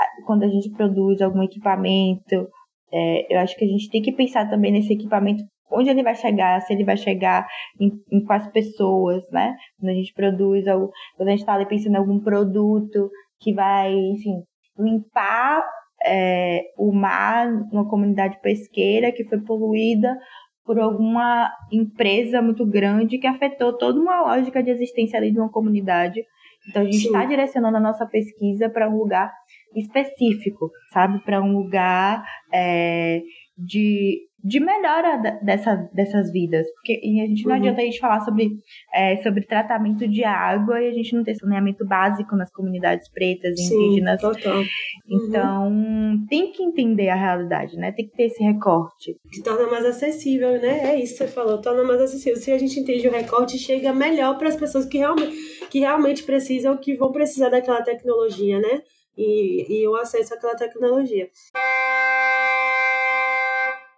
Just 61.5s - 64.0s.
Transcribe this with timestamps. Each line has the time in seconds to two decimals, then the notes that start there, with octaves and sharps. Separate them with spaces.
61.55 C5 G5 C6 D6